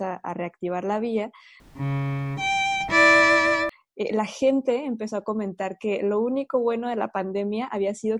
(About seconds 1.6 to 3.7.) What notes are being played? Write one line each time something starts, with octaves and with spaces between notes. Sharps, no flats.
C#3
G5
E4 D5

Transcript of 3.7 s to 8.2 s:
eh, la gente empezó a comentar que lo único bueno de la pandemia había sido